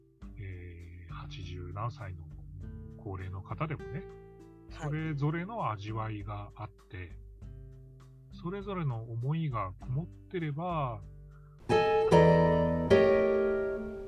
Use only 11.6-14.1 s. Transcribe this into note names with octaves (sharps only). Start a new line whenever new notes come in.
A4 D#5 G#5 A5
E2 E4 A4 D5 D#5 A#5
A3 G4 A#4 C#5 D#5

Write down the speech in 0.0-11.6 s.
えー、80何歳の 高齢の方でもね、それぞれの味わいがあって、それぞれの思いがこもってれば、